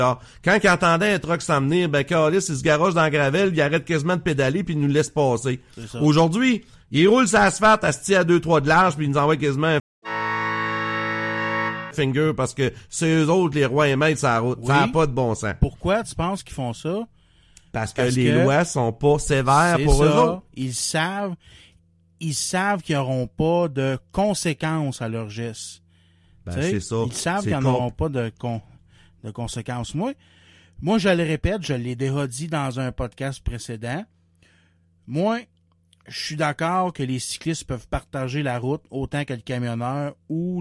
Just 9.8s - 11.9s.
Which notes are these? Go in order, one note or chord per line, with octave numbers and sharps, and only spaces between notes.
A2 E3 C#5 A#5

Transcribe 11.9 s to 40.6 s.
finger parce que c'est eux autres, les rois et maîtres. Ça n'a Oui. pas de bon sens. Pourquoi tu penses qu'ils font ça? Parce que les que lois sont pas sévères pour eux autres. Ils savent, ils savent qu'ils n'auront pas de conséquences à leurs gestes. Ben, c'est ça. Ils savent qu'ils n'auront pas de, con- de conséquences. Moi, moi, je le répète, je l'ai déjà dit dans un podcast précédent. Moi, je suis d'accord que les cyclistes peuvent partager la route autant que le camionneur ou